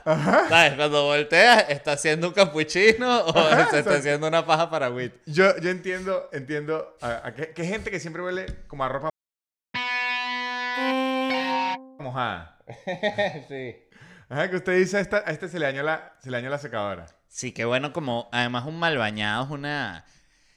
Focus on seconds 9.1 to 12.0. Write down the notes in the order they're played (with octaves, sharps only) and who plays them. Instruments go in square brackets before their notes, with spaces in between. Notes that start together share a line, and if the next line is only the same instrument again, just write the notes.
[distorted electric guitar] B3
[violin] C4
[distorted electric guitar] F#5 A#5